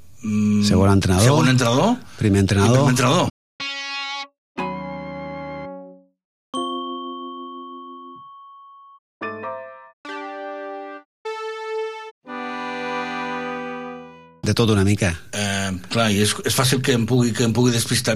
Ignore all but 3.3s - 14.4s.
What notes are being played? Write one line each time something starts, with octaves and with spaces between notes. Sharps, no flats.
C#4
D#2 F#3 B3 C#4 G#5 B5 C6
C4 F4 C#6 G7
G#2 A3 D6 A6 D#7
C5 E5 A#5 D6
D4 G4
A4
E2 B3 D4 G4 B4